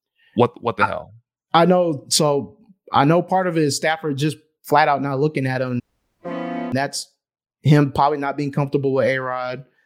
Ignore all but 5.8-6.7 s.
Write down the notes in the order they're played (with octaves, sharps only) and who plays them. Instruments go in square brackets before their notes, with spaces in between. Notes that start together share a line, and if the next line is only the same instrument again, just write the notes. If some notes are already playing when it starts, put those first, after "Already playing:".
[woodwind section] F3 [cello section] B3 C#4 E4